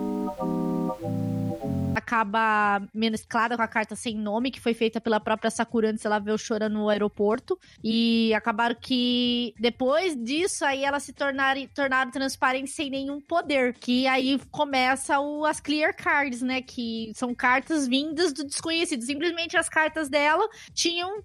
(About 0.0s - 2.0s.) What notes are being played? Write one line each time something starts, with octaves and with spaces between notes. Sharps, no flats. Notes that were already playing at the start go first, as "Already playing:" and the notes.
Already playing: G3 B3 D#4 G#4
F3 G#3 B3 D#4 G4
A2 E3 G3 C4
F#2 C#3 F#3 A3 C4